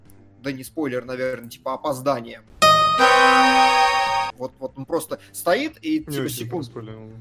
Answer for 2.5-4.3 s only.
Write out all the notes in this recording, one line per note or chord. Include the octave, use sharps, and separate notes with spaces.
D#5
C4 B4 C#5 G5 D#6 G6
A#5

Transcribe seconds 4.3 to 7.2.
Вот, вот он просто стоит и типа секунд,